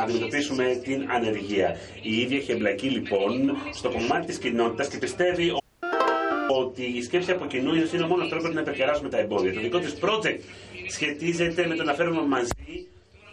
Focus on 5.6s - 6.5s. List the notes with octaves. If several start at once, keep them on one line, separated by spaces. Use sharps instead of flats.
F4
E4 G4 A#4
C5
A#4
D4 F4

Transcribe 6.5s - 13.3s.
ότι η σκέψη από κοινού είναι ο μόνος τρόπος να υπερκεράσουμε τα εμπόδια. Το δικό της project σχετίζεται με το να φέρουμε μαζί